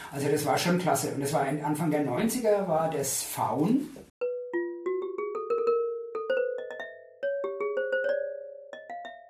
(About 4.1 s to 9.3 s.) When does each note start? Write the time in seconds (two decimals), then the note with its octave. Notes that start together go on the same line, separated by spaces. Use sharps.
4.21 B4
4.53 F4
4.86 F#4
5.02 G4
5.18 G#4
5.35 A4
5.50 A#4
5.58 A4
5.67 A#4
6.15 A4
6.30 C5
6.37 B4
6.58 D#5
6.71 D#5
6.80 E5
7.23 C#5
7.44 G4
7.60 G#4
7.77 C5
7.92 C5
8.04 C#5
8.09 D5
8.73 D#5
8.90 F5
9.05 E5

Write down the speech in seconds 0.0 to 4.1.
Also das war schon klasse und das war Anfang der 90er war das Faun.